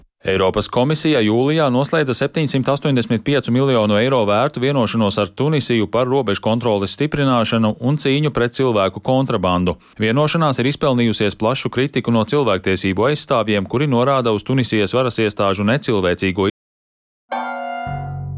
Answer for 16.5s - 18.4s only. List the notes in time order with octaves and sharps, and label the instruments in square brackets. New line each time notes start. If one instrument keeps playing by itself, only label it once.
[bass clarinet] B3 [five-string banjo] C#5 G5 A5 [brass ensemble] F5
[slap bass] F#1